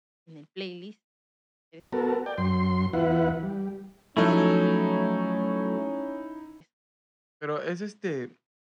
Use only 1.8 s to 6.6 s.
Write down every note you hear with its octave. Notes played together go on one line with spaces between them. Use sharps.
B3 F#4 A4 A#4
D5 G5
F#2 C6
E2 E4 F4 B4 F#5
G3
F3 F#3 A3 C#4 D#4 E4 A5 G#6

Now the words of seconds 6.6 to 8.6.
Pero es este.